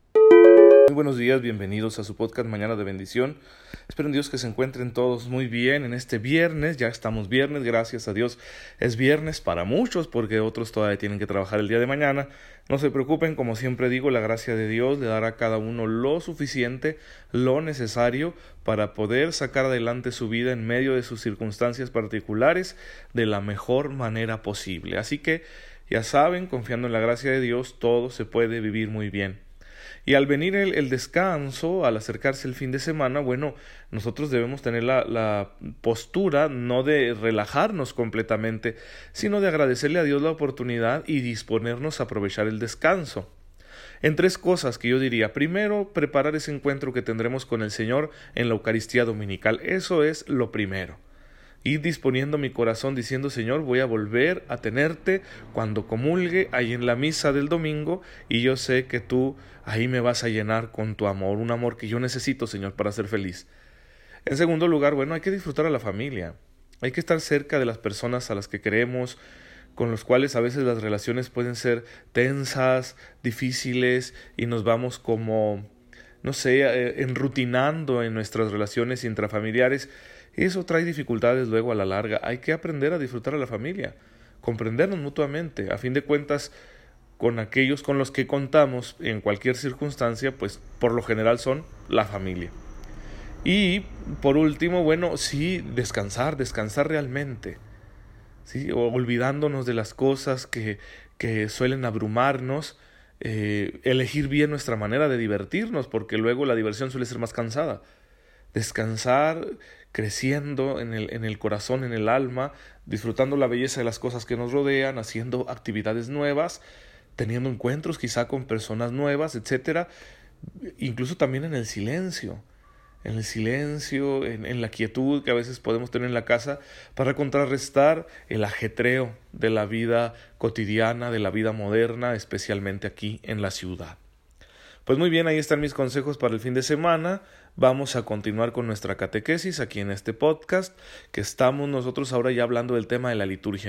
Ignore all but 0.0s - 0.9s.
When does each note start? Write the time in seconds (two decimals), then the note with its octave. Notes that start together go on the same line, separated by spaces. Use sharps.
0.15 A4
0.31 F4
0.44 C#5
0.57 G#4
0.71 C#5